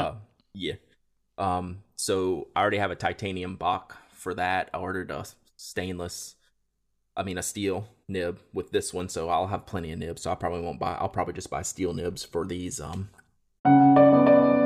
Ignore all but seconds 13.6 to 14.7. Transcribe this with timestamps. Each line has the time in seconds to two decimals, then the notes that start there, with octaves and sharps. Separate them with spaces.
13.65 C#3 F#5
13.96 D5
14.12 B3
14.27 D5